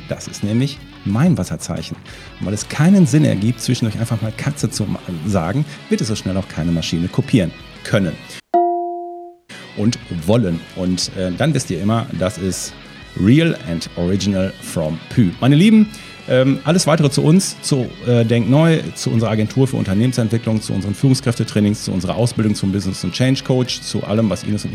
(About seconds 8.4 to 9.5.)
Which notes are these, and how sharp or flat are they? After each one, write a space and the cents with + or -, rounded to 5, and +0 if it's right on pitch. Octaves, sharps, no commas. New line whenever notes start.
F4 -5 F5 +0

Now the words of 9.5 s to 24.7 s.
und wollen. Und äh, dann wisst ihr immer, das ist Real and Original from Pü. Meine Lieben, ähm, alles weitere zu uns, zu äh, Denk Neu, zu unserer Agentur für Unternehmensentwicklung, zu unseren Führungskräftetrainings, zu unserer Ausbildung zum Business und Change Coach, zu allem, was Ines und